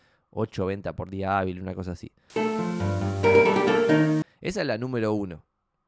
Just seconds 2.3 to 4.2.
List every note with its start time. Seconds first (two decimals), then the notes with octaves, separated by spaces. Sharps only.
2.36 A3 A4
2.59 F3
2.80 G2
3.01 G2
3.23 G3 A#4
3.35 A#4
3.45 G3 A4
3.56 G4
3.67 A#3 A4
3.89 D#3 D#4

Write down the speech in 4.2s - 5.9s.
Esa es la número uno.